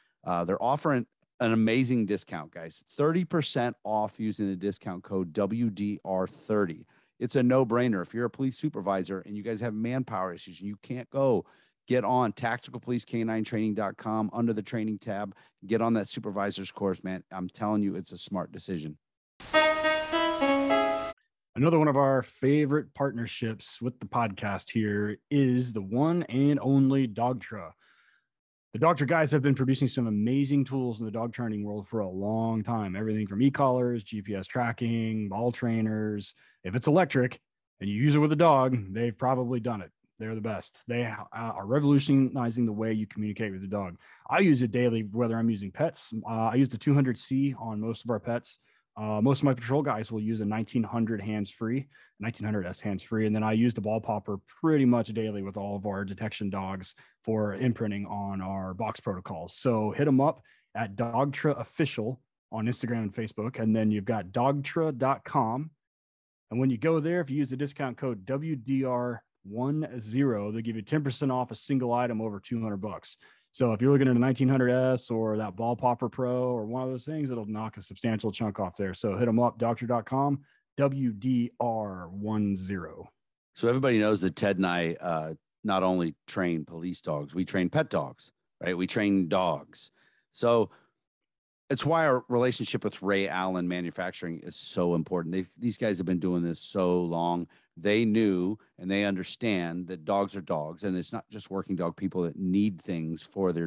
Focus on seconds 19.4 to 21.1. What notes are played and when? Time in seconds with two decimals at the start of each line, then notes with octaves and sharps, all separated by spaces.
19.54 D#4 D#5
19.84 D#4
20.12 E4
20.41 C#4
20.69 G#4 E5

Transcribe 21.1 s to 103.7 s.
Another one of our favorite partnerships with the podcast here is the one and only Dogtra. The Dogtra guys have been producing some amazing tools in the dog training world for a long time. Everything from e-collars, GPS tracking, ball trainers. If it's electric and you use it with a dog, they've probably done it. They're the best. They uh, are revolutionizing the way you communicate with the dog. I use it daily, whether I'm using pets. Uh, I use the 200C on most of our pets. Uh, most of my patrol guys will use a 1900 hands free, 1900S hands free. And then I use the ball popper pretty much daily with all of our detection dogs for imprinting on our box protocols. So hit them up at Dogtra Official on Instagram and Facebook. And then you've got dogtra.com. And when you go there, if you use the discount code WDR10, they'll give you 10% off a single item over 200 bucks. So if you're looking at a 1900S or that Ball Popper Pro or one of those things, it'll knock a substantial chunk off there. So hit them up, dogtra.com, WDR10. So everybody knows that Ted and I uh, not only train police dogs, we train pet dogs, right? We train dogs. So it's why our relationship with Ray Allen Manufacturing is so important. They've, these guys have been doing this so long they knew and they understand that dogs are dogs and it's not just working dog people that need things for their